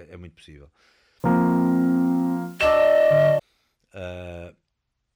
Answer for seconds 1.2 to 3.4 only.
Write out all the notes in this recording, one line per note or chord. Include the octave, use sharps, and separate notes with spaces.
F3 A#3 C4
F#3 D4 D5 D#5 E6 E7
D3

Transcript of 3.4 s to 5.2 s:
Uh,